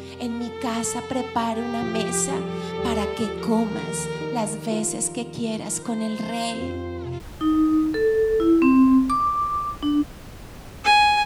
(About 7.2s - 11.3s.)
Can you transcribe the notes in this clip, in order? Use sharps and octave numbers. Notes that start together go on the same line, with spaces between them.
D#4
A4
E4
C4
D6
D4
G#5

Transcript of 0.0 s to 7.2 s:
En mi casa preparo una mesa para que comas las veces que quieras con el rey